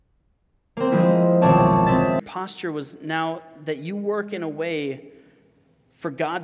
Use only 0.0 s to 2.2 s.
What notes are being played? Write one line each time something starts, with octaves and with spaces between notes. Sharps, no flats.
A#3 C4
F3 G#3 A#3 E4
D#1 B1 C4 C#5 A5 D6
C#3 C4 E5 A6